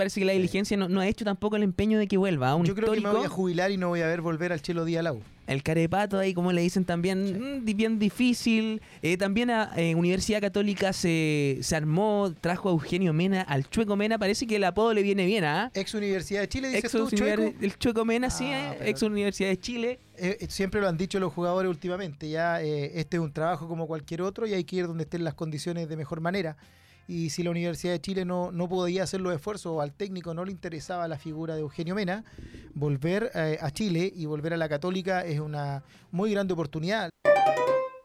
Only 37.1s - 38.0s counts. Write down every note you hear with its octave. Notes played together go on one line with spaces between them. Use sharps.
D5
G5
D#5
B4
C5